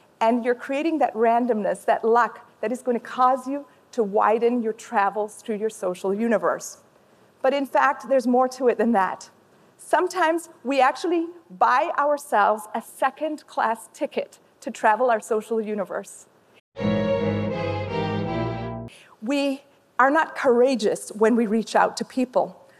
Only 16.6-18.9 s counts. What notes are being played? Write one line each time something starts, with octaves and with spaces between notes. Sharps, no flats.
A#1 G#2 E3 A#4 C#5
G#1 G#2 E3
G1 G2 E3 G#4 C5
G#1 G#2 E3 G4 A#4
A#1 A#2 E4 G4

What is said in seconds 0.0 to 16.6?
and you're creating that randomness, that luck that is going to cause you to widen your travels through your social universe. But in fact, there's more to it than that. Sometimes we actually buy ourselves a second class ticket to travel our social universe.